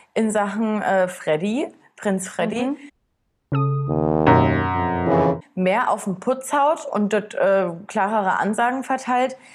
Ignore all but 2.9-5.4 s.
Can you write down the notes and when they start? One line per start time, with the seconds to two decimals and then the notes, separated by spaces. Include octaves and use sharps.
3.52 C#3 A4 D#6
3.88 D#2
4.27 F#2 B2
4.75 F2
5.06 D#2 C#3 E3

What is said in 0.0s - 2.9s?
in Sachen äh, Freddy, Prinz Freddy, Mhm.